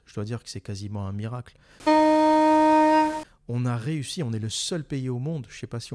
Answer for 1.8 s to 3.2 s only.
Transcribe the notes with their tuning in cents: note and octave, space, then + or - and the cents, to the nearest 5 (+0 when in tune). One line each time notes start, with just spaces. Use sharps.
D#4 -10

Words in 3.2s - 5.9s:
On a réussi, on est le seul pays au monde, je ne sais pas si